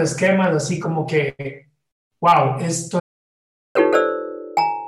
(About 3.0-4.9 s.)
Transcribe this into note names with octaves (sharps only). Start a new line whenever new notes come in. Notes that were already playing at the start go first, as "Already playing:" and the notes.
D#4 F4 G4 A4 B4 C#5
A4 C5 D5 E6
G#5 A#5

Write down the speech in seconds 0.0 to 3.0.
esquemas, así como que, wow, esto